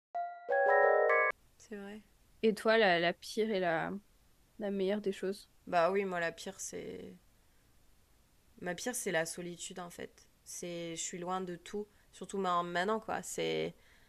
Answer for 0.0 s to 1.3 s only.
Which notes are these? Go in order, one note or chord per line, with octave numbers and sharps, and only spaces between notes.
F5
B4 C#5 G5 G#6
G#4 D5 F#5 B5 E6 A#6
A#4 C5 D#5
C6 D6 G#6 A6 B6 C#7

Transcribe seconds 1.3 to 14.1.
C'est vrai. Et toi, la, la, pire et la, la meilleure des choses? Bah oui, moi la pire c'est ma pire c'est la solitude en fait. C'est je suis loin de tout, surtout maintenant quoi. C'est